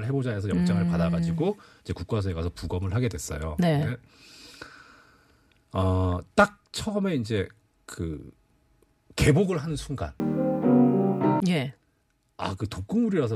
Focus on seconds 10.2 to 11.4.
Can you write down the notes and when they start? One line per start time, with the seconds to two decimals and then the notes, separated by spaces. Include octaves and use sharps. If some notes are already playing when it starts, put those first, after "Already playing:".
Already playing: D#2 D#3 G3
10.34 C4
10.62 C#3 F#3 A#3 B3
10.91 G3
11.21 C3 D#3 G3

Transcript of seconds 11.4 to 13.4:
예. 아, 그 독극물이라서